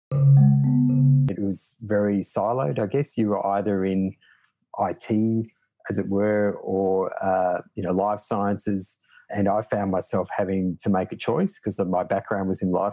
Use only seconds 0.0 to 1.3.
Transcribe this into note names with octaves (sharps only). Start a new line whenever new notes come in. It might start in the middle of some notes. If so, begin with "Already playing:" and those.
C#3
G#3
B3
C#3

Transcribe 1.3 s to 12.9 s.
It was very siloed. I guess you were either in IT, as it were, or uh, you know, life sciences. And I found myself having to make a choice because my background was in life